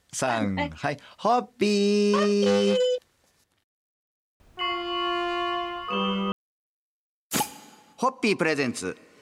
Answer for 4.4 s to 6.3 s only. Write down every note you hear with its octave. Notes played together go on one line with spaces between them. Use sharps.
F4 C#6 C7 F#7
G3 B4 D#6 E7 G7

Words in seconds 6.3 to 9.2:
ホッピープレゼンツ